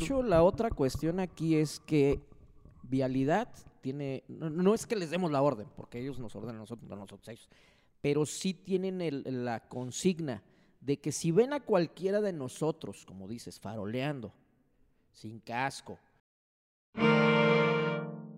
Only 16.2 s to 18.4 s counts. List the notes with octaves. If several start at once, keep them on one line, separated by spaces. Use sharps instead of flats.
D#3 F3 A3 A#4 D5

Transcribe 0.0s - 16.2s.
hecho, la otra cuestión aquí es que Vialidad tiene, no, no es que les demos la orden, porque ellos nos ordenan a nosotros, no nosotros a ellos, pero sí tienen el- la consigna de que si ven a cualquiera de nosotros, como dices, faroleando, sin casco,